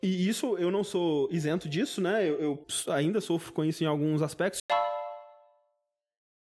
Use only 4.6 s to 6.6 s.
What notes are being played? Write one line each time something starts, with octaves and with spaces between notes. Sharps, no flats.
D5 F5 A5 B5 C#6 E6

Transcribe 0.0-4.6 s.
E isso, eu não sou isento disso, né? Eu, eu ainda sofro com isso em alguns aspectos.